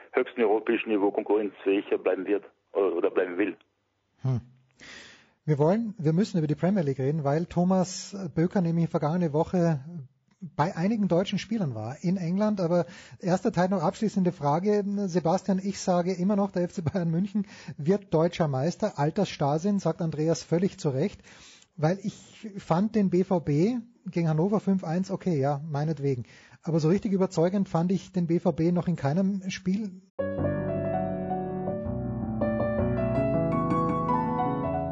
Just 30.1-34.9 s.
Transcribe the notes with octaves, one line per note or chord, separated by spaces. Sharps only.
G2 C#5
G1
D5
F#3
E5
G1
E5
F#3 F#5
F#3
F#3 F#5
F#3
A2 D5
B1
A2
A2
A2 D5
A2 D5
B1 D5
A2 E5
C#3 E5
E3 E5
B3 C#6
E3 C#6
E3 C#6
B3 B5
A5
B3
F#5
C#3
E2 E5
F#5